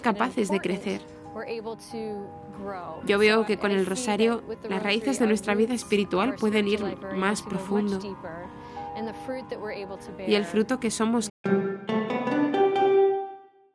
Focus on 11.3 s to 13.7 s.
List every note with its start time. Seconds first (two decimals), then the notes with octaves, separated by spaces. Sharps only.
11.45 G3
11.89 A3
12.10 B3
12.27 B3
12.31 D4
12.54 G4
12.76 G4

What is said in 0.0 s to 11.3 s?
capaces de crecer. Yo veo que con el rosario las raíces de nuestra vida espiritual pueden ir más profundo y el fruto que somos